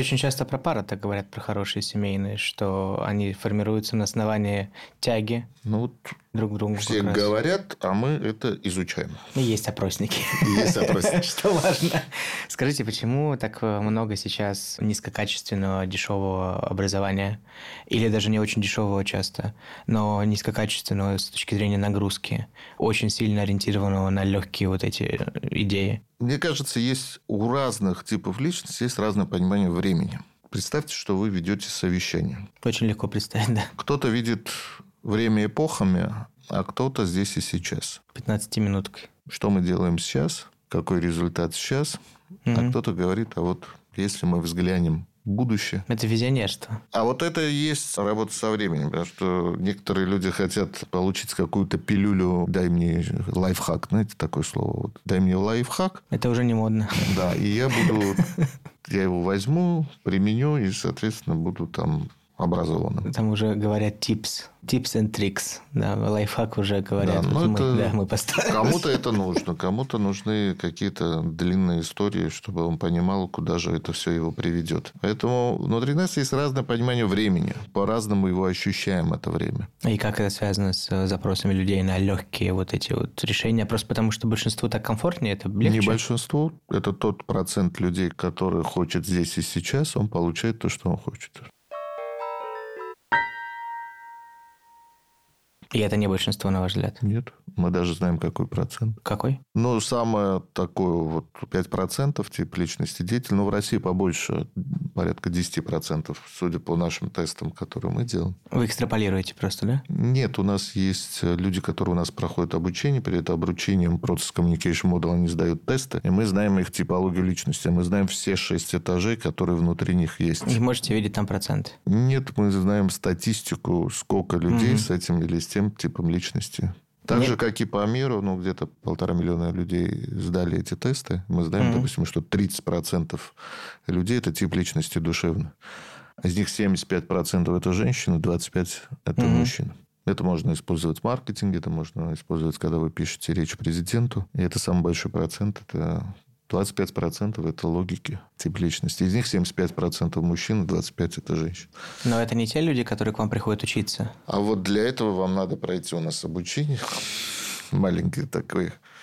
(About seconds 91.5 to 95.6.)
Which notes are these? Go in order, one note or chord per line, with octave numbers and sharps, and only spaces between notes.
D5 E5 C#6 E6
A#4 D5 G5
G5 A#5 B5 E6
A4 B4 C#5
A6
F#4 A4 B5 E6
A#5 G6 A#6 B6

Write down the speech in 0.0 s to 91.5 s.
ведь очень часто про пары так говорят, про хорошие семейные, что они формируются на основании тяги ну, вот друг к другу. Все говорят, а мы это изучаем. И есть опросники. Есть опросники. Что важно. Скажите, почему так много сейчас низкокачественного, дешевого образования? Или даже не очень дешевого часто, но низкокачественного с точки зрения нагрузки, очень сильно ориентированного на легкие вот эти идеи? Мне кажется, есть у разных типов личности есть разное понимание времени. Представьте, что вы ведете совещание. Очень легко представить, да. Кто-то видит время эпохами, а кто-то здесь и сейчас. 15 минуткой. Что мы делаем сейчас, какой результат сейчас, угу. а кто-то говорит, а вот если мы взглянем будущее. Это визионерство. А вот это и есть работа со временем, потому что некоторые люди хотят получить какую-то пилюлю, дай мне лайфхак, знаете, такое слово, вот, дай мне лайфхак. Это уже не модно. Да, и я буду, я его возьму, применю, и, соответственно, буду там образованным. Там уже говорят tips, tips and tricks. Да, лайфхак уже говорят. Да, вот мы, это, да, мы Кому-то это нужно, кому-то нужны какие-то длинные истории, чтобы он понимал, куда же это все его приведет. Поэтому внутри нас есть разное понимание времени. По-разному его ощущаем это время. И как это связано с запросами людей на легкие вот эти вот решения? Просто потому, что большинству так комфортнее, это легче? Не большинству. Это тот процент людей, который хочет здесь и сейчас, он получает то, что он хочет.